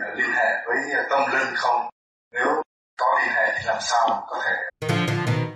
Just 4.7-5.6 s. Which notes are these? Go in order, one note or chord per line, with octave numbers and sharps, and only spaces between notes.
D#3
D3 F3
D3 F3
B2 D#3